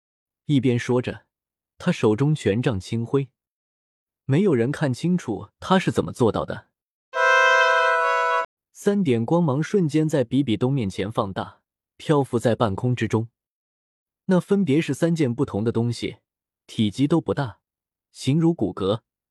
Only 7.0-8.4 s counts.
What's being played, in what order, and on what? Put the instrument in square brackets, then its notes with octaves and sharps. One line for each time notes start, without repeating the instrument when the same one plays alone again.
[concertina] B4 E5 [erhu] C5
[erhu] C#5